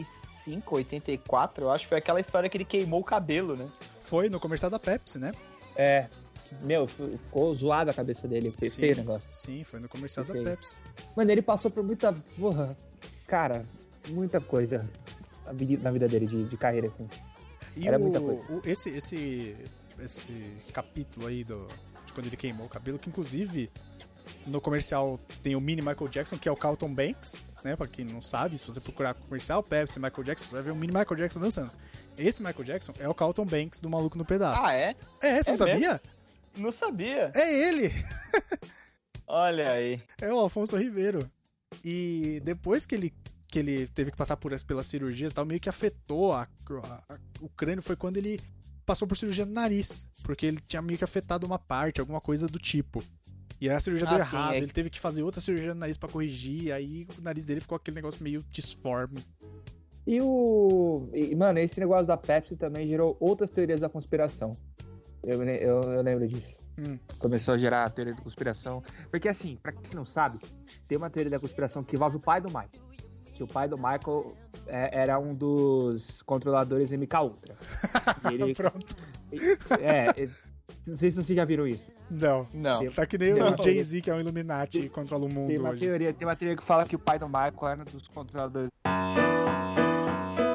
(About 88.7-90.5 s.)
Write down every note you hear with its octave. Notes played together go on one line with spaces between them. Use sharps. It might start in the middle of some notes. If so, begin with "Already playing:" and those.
F#2
E3 B3 D4
F#2
E3 B3 D4
F#2
B3 E4